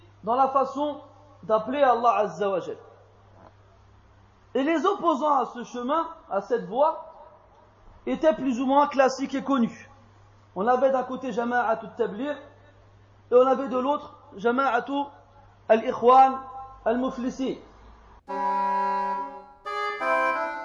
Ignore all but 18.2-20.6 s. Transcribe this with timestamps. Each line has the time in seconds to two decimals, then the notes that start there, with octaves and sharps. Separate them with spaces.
18.28 G3 C#4
19.65 G#4 D5
20.00 C4 E4 G5
20.34 D4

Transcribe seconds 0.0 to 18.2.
dans la façon d'appeler Allah Azza wa Et les opposants à ce chemin, à cette voie, étaient plus ou moins classiques et connus. On avait d'un côté Jama'atul Tablir et on avait de l'autre Jama'atu Al-Ikhwan Al-Muflisi.